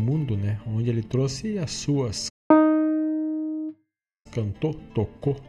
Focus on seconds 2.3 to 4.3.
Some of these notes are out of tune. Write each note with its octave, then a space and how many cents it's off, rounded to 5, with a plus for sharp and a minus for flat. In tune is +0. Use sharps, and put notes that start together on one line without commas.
D#4 +0